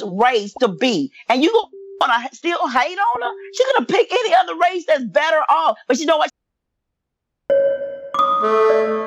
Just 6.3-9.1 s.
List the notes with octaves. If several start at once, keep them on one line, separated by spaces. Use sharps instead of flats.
C#5
D6 D#6
A3
D5